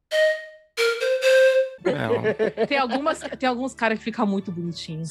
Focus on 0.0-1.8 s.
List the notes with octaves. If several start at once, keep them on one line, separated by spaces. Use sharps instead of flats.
D#5
A#4
C5
C5